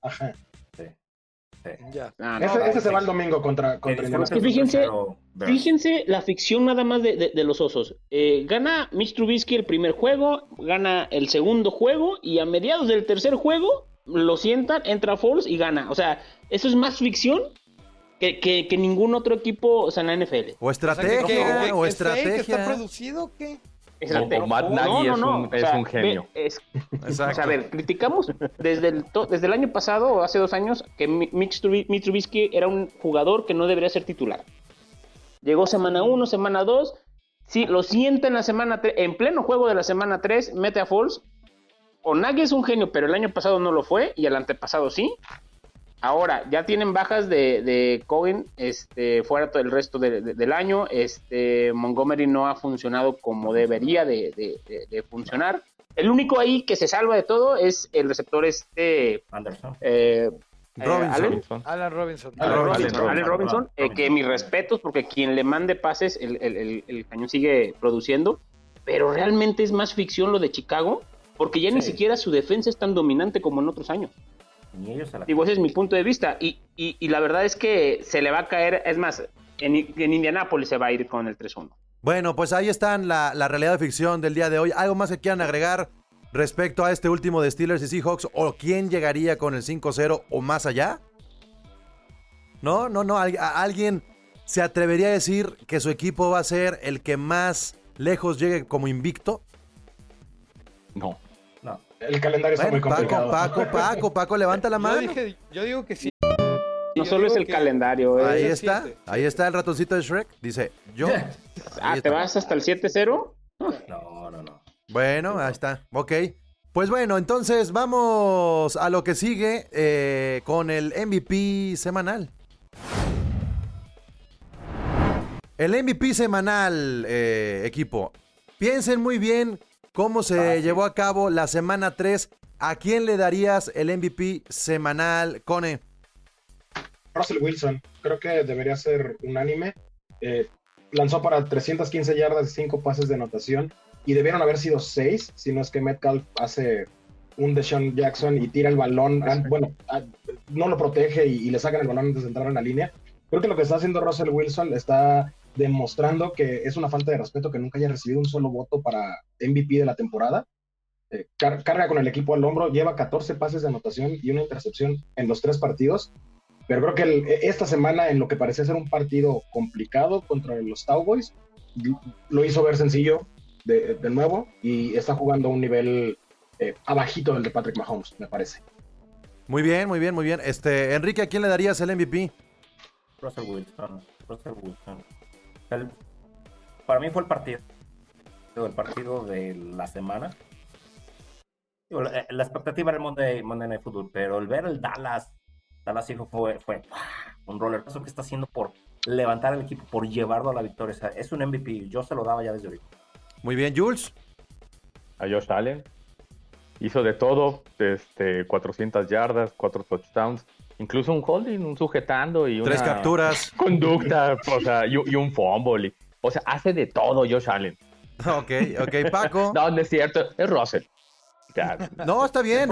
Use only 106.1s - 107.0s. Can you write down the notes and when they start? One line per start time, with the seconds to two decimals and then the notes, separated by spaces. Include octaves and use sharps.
106.23 E2 D5
106.31 D#5
106.39 C3 F3 G#3 D5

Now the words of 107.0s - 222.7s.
no yo solo es el que- calendario, eh. Ahí está, ahí está el ratoncito de Shrek. Dice, yo. Ah, ¿te está. vas hasta el 7-0? No, no, no. Bueno, ahí está. Ok. Pues bueno, entonces vamos a lo que sigue eh, con el MVP semanal. El MVP semanal, eh, equipo. Piensen muy bien cómo se Fácil. llevó a cabo la semana 3. ¿A quién le darías el MVP semanal, Cone? Russell Wilson, creo que debería ser unánime. Eh, lanzó para 315 yardas y 5 pases de anotación y debieron haber sido 6, si no es que Metcalf hace un Deshaun Jackson y tira el balón, ah, bueno, ah, no lo protege y, y le sacan el balón antes de entrar en la línea. Creo que lo que está haciendo Russell Wilson está demostrando que es una falta de respeto que nunca haya recibido un solo voto para MVP de la temporada. Eh, car- carga con el equipo al hombro, lleva 14 pases de anotación y una intercepción en los tres partidos. Pero creo que el- esta semana, en lo que parecía ser un partido complicado contra los Cowboys, lo hizo ver sencillo de, de nuevo y está jugando a un nivel eh, abajito del de Patrick Mahomes, me parece. Muy bien, muy bien, muy bien. Este, Enrique, ¿a quién le darías el MVP? Russell Wilson. Russell Wilson. El- para mí fue el partido. El partido de la semana. Digo, La, la expectativa era el Monday, Monday Night Football, pero el ver el Dallas, Dallas hijo fue, fue un roller coaster que está haciendo por levantar al equipo, por llevarlo a la victoria. O sea, es un MVP. Yo se lo daba ya desde ahorita. Muy bien, Jules. A Josh Allen. Hizo de todo, este, 400 yardas, 4 touchdowns, incluso un holding, un sujetando y Tres una capturas. conducta, o sea, y, y un fumble. y- o sea, hace de todo Josh Allen. Ok, ok, Paco. No, no es cierto, es Russell. Ya, No, está bien.